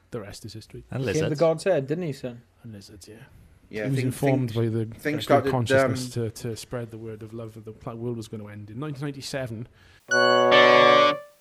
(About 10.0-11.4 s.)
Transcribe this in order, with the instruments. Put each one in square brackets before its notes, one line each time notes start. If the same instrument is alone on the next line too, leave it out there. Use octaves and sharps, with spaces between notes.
[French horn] B2 [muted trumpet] C#5 [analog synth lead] F#6
[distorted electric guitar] D3 [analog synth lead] D5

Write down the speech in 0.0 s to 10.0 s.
the rest is history. And Came the lizards. God's head, didn't he, son? And lizards, yeah. Yeah, he was things- informed things- by the things collective started, consciousness um, to, to spread the word of love that the world was going to end in 1997